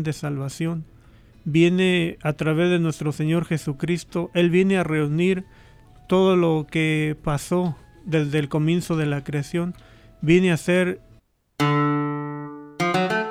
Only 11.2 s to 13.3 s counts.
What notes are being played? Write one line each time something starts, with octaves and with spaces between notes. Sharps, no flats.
D3
F3
F#3
A3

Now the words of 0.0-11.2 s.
de salvación. Viene a través de nuestro Señor Jesucristo, Él viene a reunir todo lo que pasó desde el comienzo de la creación, viene a hacer